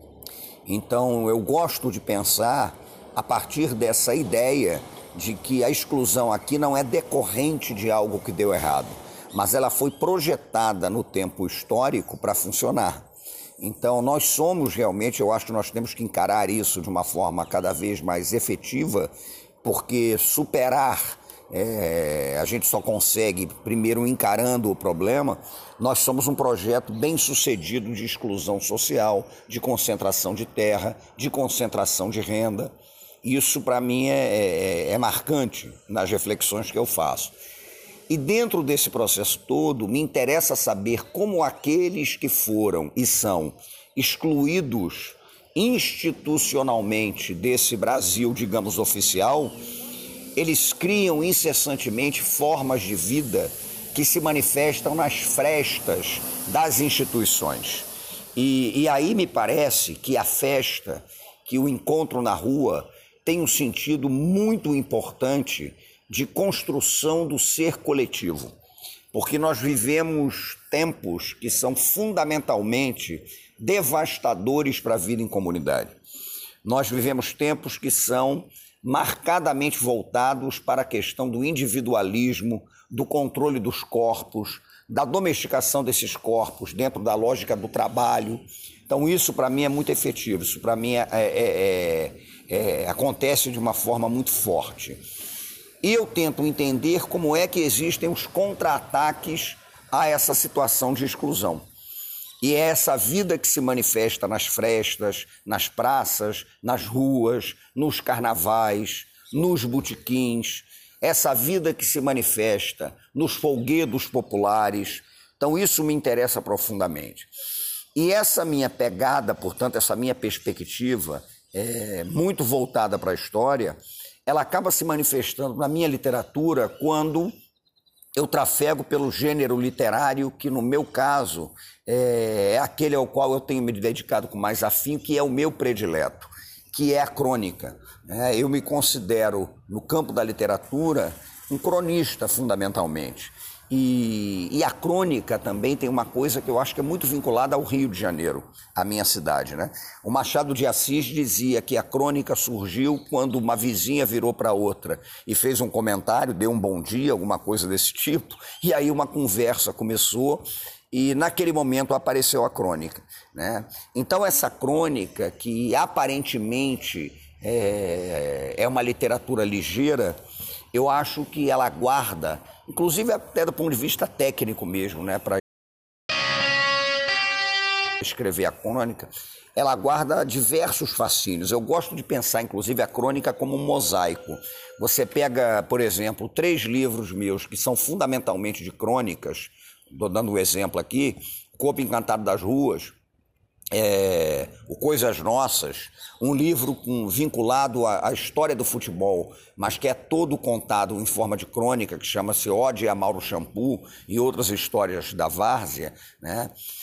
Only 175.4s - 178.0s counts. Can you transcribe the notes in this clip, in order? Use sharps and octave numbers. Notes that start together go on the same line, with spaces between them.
C#4 D#5
C#4
G4